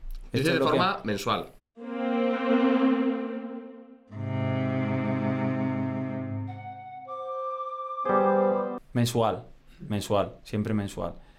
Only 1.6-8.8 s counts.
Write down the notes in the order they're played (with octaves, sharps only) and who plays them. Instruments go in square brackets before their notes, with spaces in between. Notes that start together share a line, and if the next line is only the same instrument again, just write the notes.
[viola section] A#3 C4
[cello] G#2 C3
[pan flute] F#5
[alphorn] C5 [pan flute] D6
[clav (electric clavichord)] G3 G#4 [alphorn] B3 [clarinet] C5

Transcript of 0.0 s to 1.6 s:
Esto es de lo que- forma mensual.